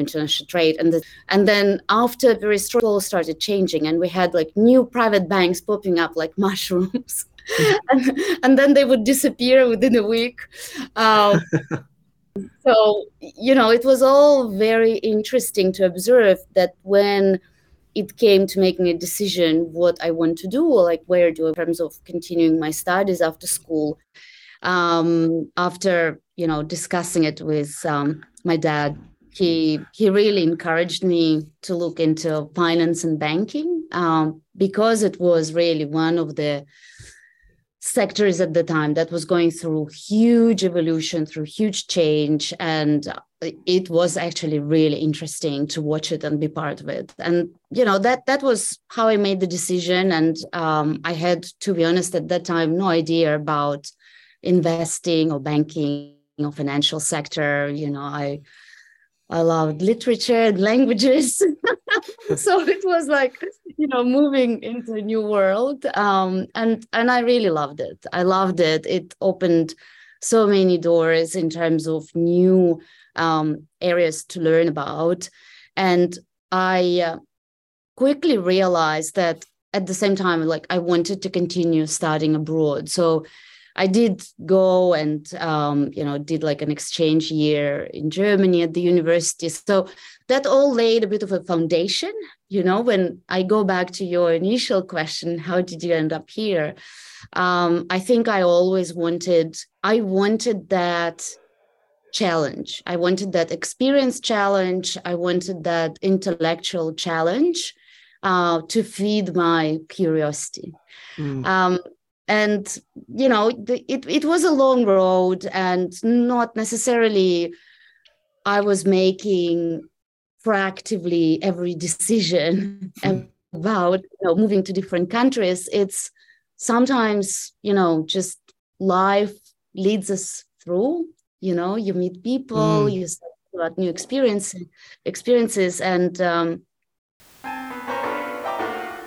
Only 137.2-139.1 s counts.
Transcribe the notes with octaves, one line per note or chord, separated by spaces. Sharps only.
C4 G#5 A5
B3
A#2 C#4 B4 C5 A#5 C#6
B3 C#4 D4 F4 A4 B4
D#5 E5 G5 A#5 D6
A2 A#3 F4 F#4 F#5